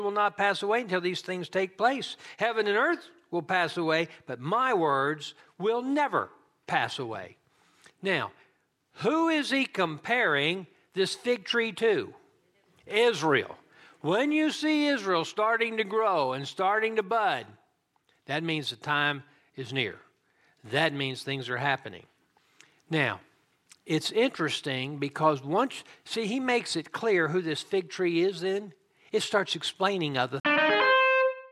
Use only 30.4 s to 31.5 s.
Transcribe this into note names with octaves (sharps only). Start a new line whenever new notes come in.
D4
D#4
G#4
C5